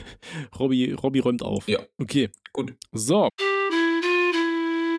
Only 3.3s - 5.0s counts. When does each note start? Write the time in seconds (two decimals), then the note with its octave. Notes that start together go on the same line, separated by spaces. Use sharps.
3.39 G4
3.70 E4
4.01 F4
4.32 E4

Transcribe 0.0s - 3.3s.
Robby, Robby räumt auf. Ja. Okay. Gut. So.